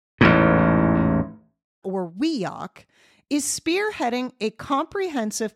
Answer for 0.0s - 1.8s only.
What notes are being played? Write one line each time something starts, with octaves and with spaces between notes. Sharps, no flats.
A1 E2 G#2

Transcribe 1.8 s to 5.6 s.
or WEOC, is spearheading a comprehensive